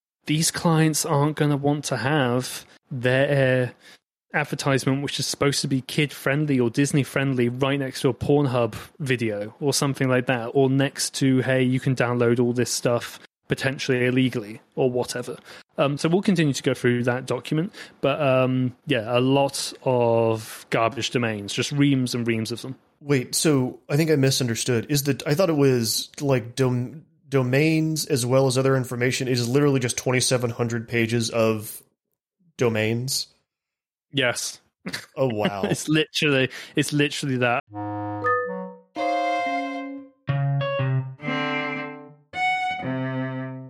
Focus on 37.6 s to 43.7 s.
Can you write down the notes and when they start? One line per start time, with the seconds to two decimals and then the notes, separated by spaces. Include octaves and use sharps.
37.70 G#2
38.22 B4 D#6 A6
38.46 F#3
38.96 D#4 C5 C#5 D#5 F5
39.46 C#4
40.29 C#3
40.61 C#5
40.79 C3
41.21 D3 C4
42.35 F#5
42.83 C3